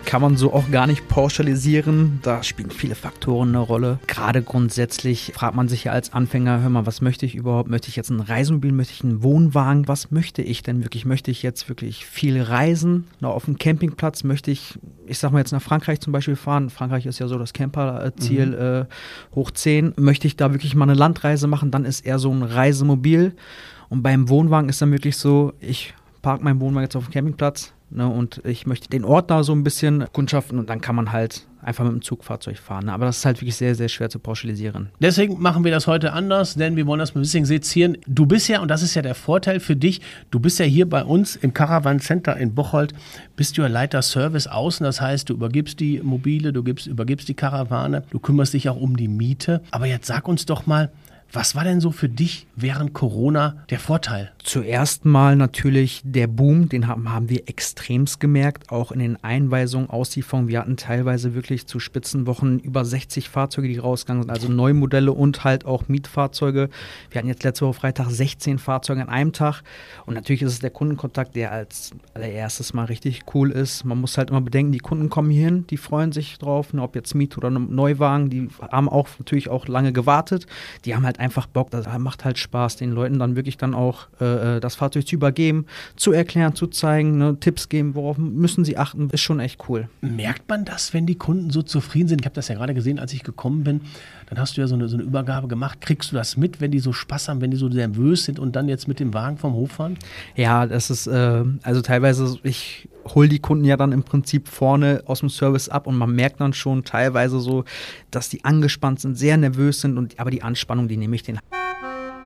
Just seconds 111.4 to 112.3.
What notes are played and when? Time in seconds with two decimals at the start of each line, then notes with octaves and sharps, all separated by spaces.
111.52 F#4 G5
111.82 C4